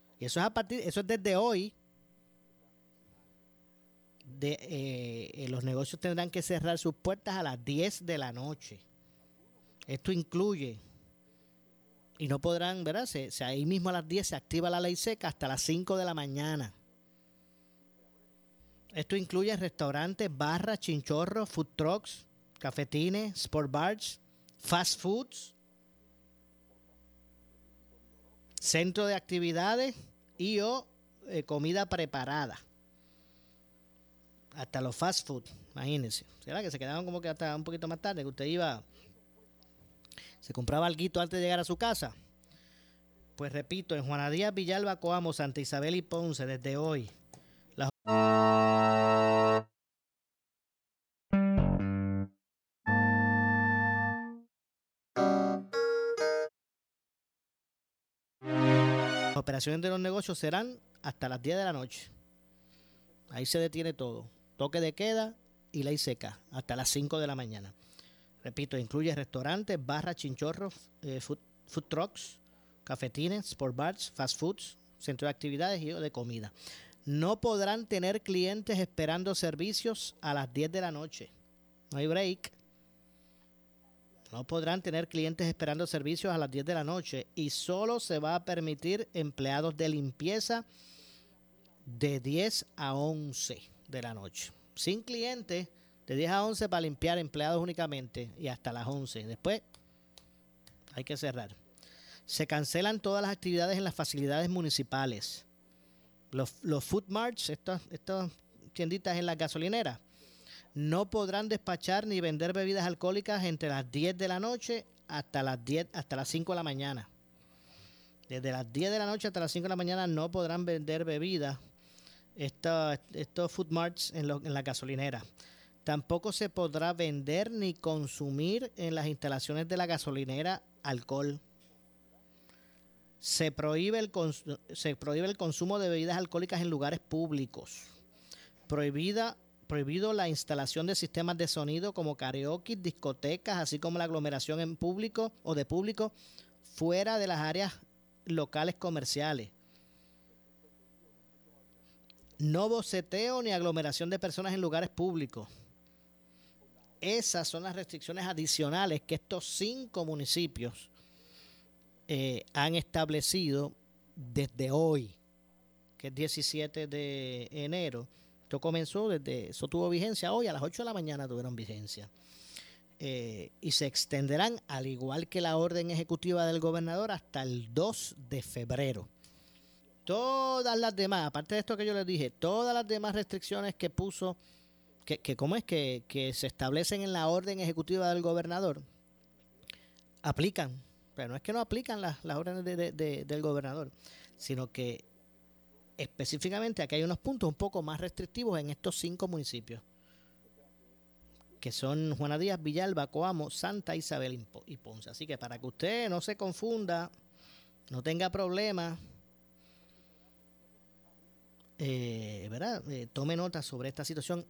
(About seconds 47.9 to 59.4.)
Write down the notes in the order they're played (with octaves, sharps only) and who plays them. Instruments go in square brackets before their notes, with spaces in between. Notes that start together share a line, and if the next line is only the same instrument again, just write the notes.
[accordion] A2 A3 A#5 E6
[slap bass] G3
F#1
G2
[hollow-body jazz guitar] G#2 [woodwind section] A#3 [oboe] A5
[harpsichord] B2 G3 [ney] C#4
[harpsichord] C#4 [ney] A#4
[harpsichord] D#4 G#4 [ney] A#4
[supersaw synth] C3 D#4
F#5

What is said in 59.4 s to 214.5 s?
operaciones de los negocios serán hasta las 10 de la noche. Ahí se detiene todo. Toque de queda y ley seca, hasta las 5 de la mañana. Repito, incluye restaurantes, barras, chinchorros, eh, food, food, trucks, cafetines, sport bars, fast foods, centro de actividades y de comida. No podrán tener clientes esperando servicios a las 10 de la noche no hay break. No podrán tener clientes esperando servicios a las 10 de la noche y solo se va a permitir empleados de limpieza de 10 a 11 de la noche. Sin clientes, de 10 a 11 para limpiar empleados únicamente y hasta las 11. Después hay que cerrar. Se cancelan todas las actividades en las facilidades municipales. Los, los food marts, estas, estas tienditas en las gasolineras, no podrán despachar ni vender bebidas alcohólicas entre las 10 de la noche hasta las 10 hasta las 5 de la mañana. Desde las 10 de la noche hasta las 5 de la mañana no podrán vender bebidas estos, estos food marts en, en la gasolinera. Tampoco se podrá vender ni consumir en las instalaciones de la gasolinera alcohol. Se prohíbe el, se prohíbe el consumo de bebidas alcohólicas en lugares públicos. Prohibida prohibido la instalación de sistemas de sonido como karaoke, discotecas, así como la aglomeración en público o de público fuera de las áreas locales comerciales. No boceteo ni aglomeración de personas en lugares públicos. Esas son las restricciones adicionales que estos cinco municipios eh, han establecido desde hoy, que es 17 de enero esto comenzó desde, eso tuvo vigencia hoy, a las 8 de la mañana tuvieron vigencia. Eh, y se extenderán, al igual que la orden ejecutiva del gobernador, hasta el 2 de febrero. Todas las demás, aparte de esto que yo les dije, todas las demás restricciones que puso, que, que ¿cómo es? Que, que se establecen en la orden ejecutiva del gobernador, aplican. Pero no es que no aplican las, las órdenes del gobernador, sino que específicamente aquí hay unos puntos un poco más restrictivos en estos cinco municipios, que son Juana Díaz, Villalba, Coamo, Santa Isabel y Ponce. Así que para que usted no se confunda, no tenga problemas, eh, ¿verdad? Eh, tome nota sobre esta situación